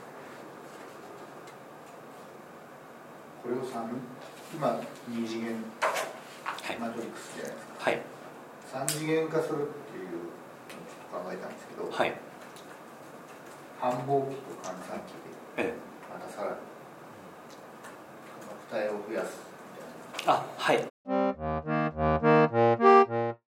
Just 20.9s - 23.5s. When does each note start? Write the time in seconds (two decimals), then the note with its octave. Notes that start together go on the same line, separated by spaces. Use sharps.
21.07 G3 C4
21.35 D#2
21.65 D#3 A#3
21.93 D#2
22.22 D#3 A#3
22.50 A#2
22.79 A#3 G4
23.07 A#2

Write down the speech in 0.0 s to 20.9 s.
これを3 今 2次元 マトリックスじゃないで。すか、はい、3次元化するっていうのを ちょっと考えたんですけど、はい、繁忙期と換算期でまたさらに付帯を増やすみたいな。あはい。